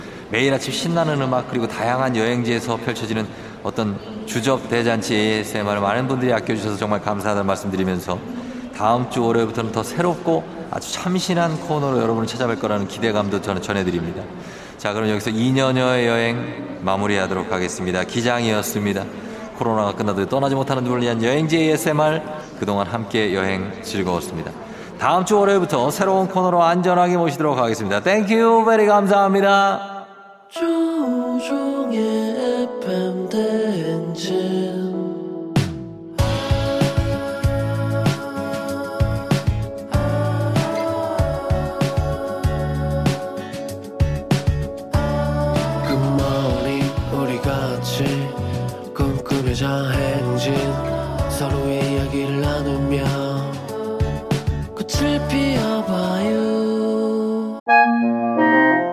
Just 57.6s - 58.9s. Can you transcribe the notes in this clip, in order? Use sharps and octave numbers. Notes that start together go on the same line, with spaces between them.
A#3 G#5
A#3
A#2
A#3
C3 D#4
C3
F3